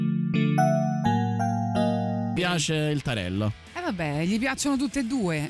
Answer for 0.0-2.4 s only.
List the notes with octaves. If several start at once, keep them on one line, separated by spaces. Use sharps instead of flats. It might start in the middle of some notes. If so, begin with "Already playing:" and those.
Already playing: D3 F3 A3
D3 F3 A3
E5 F#5
A2 F#3 A#3 F#5 G#5
F5 G5
A2 F#3 A#3 D#5 F5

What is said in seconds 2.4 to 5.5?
piace il tarello. Eh vabbè, gli piacciono tutte e due.